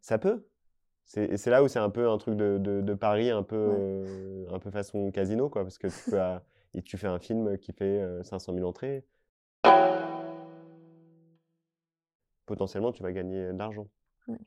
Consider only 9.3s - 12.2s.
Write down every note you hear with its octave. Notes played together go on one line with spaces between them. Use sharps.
E3 F#3 G5